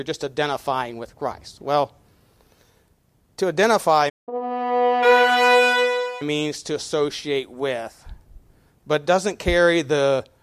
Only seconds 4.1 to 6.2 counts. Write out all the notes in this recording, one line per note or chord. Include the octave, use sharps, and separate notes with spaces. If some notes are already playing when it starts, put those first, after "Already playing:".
B3
B4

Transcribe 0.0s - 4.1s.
just identifying with Christ. Well, to identify